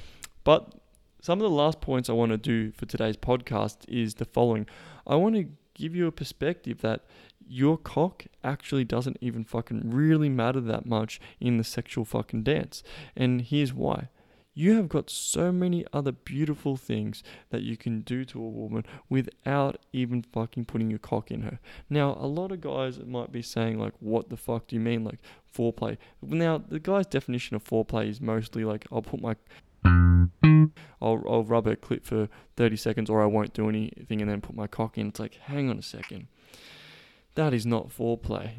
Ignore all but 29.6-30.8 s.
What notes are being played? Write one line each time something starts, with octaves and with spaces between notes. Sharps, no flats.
F2
D#3